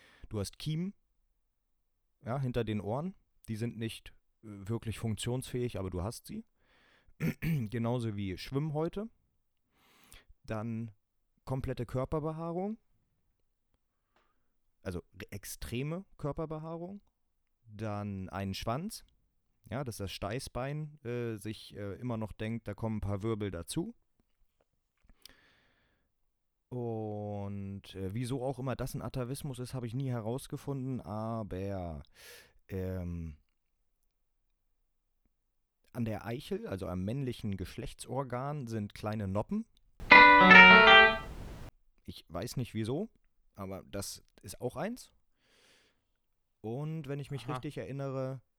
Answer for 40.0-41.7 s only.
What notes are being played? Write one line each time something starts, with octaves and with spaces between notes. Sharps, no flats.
D4 B4
F#3
A4
A#4
A3
G4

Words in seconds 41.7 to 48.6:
Ich weiß nicht wieso, aber das ist auch eins. Und wenn ich mich Aha. richtig erinnere,